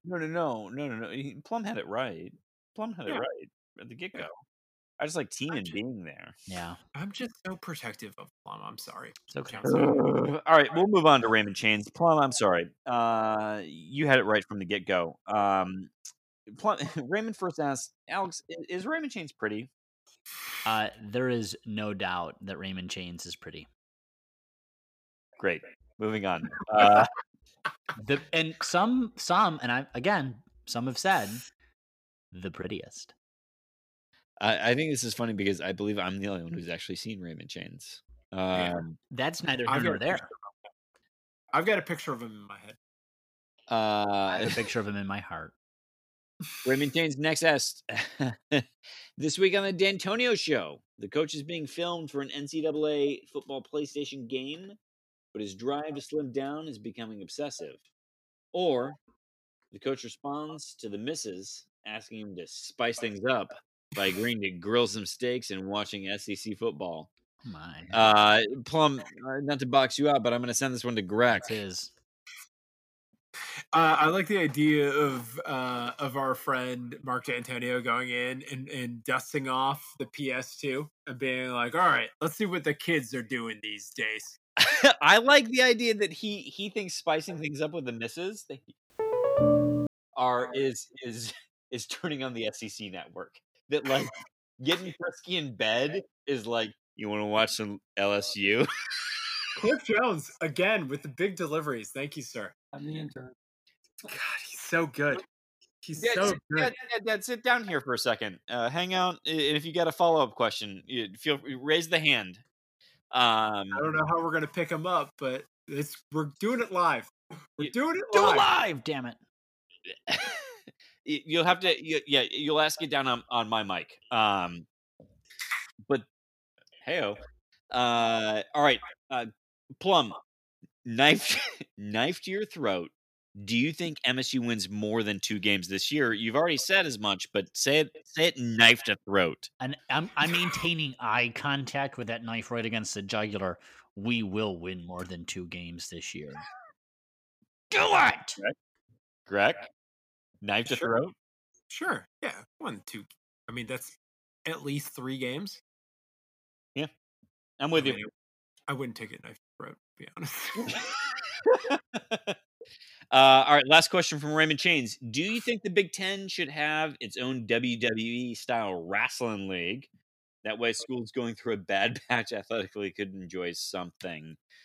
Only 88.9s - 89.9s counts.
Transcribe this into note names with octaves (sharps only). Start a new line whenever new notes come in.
A4
B4
C#5
E2 B2 A3 D4 D5